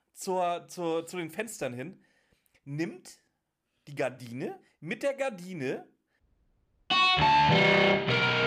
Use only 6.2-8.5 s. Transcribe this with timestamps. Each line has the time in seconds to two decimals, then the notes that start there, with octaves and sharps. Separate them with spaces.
6.92 F#4
7.18 D2 A5
7.50 E3 G3
8.07 B1 A#4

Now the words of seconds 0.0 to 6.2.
zur, zur, zu den Fenstern hin, nimmt die Gardine, mit der Gardine